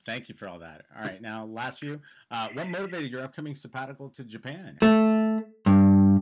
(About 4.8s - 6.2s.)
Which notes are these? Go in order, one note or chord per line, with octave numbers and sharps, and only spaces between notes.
A3
G2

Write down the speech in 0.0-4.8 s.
Thank you for all that. All right. Now, last few. Uh, what motivated your upcoming sabbatical to Japan?